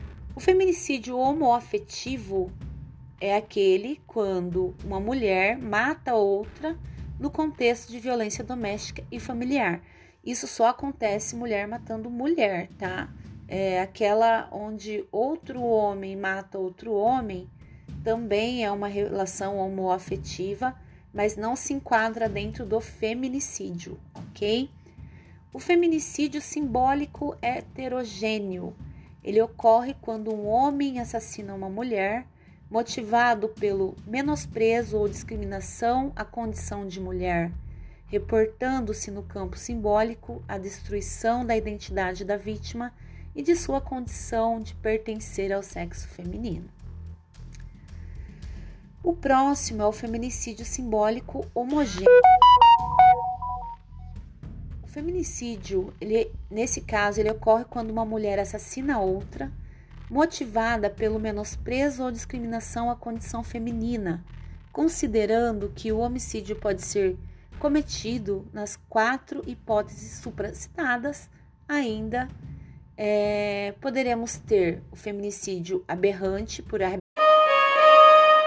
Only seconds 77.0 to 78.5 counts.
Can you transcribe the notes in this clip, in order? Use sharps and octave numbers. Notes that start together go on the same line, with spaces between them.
D#5
C#5
D#5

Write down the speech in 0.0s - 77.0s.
O feminicídio homoafetivo é aquele quando uma mulher mata outra no contexto de violência doméstica e familiar. Isso só acontece mulher matando mulher, tá? É aquela onde outro homem mata outro homem também é uma relação homoafetiva, mas não se enquadra dentro do feminicídio, ok? O feminicídio simbólico é heterogêneo. Ele ocorre quando um homem assassina uma mulher, motivado pelo menosprezo ou discriminação à condição de mulher, reportando-se no campo simbólico a destruição da identidade da vítima e de sua condição de pertencer ao sexo feminino. O próximo é o feminicídio simbólico homogêneo feminicídio, ele, nesse caso, ele ocorre quando uma mulher assassina outra, motivada pelo menosprezo ou discriminação à condição feminina, considerando que o homicídio pode ser cometido nas quatro hipóteses supracitadas, ainda é, poderemos ter o feminicídio aberrante por